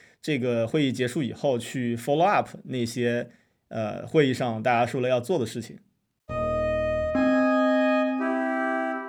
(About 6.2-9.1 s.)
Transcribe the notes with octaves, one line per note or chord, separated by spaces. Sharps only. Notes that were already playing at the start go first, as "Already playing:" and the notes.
D#1 D#5
C4 D#5 G#5
E4 G4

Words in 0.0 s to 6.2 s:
这个会议结束以后去 follow up 那些 呃会议上大家说了要做的事情，